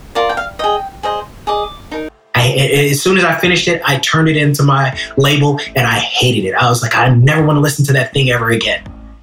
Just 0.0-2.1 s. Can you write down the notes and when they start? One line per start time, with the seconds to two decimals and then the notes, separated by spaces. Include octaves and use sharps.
0.15 F4 A#4 D5
0.29 G5
0.37 F5
0.59 G#4 D#5 G5
1.03 G#4 C5 D#5
1.47 G#4 D#5 D6
1.91 D#4 A#4